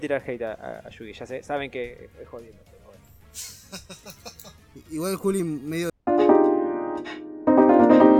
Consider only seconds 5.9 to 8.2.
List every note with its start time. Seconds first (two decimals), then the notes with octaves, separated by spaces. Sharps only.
6.07 D4 F4
6.18 F4 G#4
6.29 D#4 G4
7.47 C4 D#4
7.57 D#4 G4
7.69 D4 F4
7.79 A#3 D4
7.90 C4 D#4
8.00 D#4 G4